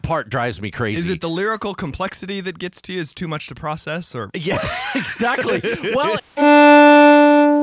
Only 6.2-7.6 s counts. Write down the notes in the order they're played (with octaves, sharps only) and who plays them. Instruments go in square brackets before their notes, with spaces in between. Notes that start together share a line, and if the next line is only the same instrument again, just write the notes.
[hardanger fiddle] D4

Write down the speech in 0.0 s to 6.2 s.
part drives me crazy. Is it the lyrical complexity that gets to you? Is too much to process, or Yeah, exactly. well,